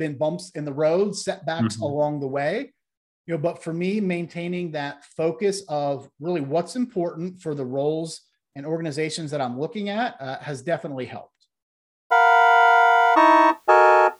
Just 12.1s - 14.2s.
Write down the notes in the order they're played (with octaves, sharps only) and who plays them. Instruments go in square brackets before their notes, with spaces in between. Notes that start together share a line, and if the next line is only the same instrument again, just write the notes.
[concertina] A#4 F5 F#5 B5
D#4 E4 A5 A#5 C#6 D#6
F#4 A4 A#4 D#5 G#5 A5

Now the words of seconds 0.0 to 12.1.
Been bumps in the road, setbacks mm-hmm. along the way. You know, but for me, maintaining that focus of really what's important for the roles and organizations that I'm looking at uh, has definitely helped.